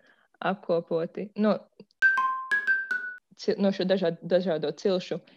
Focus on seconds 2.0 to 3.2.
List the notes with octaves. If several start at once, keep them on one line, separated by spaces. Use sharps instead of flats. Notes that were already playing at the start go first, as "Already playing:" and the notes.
G6
C6
G#6
G6
F#6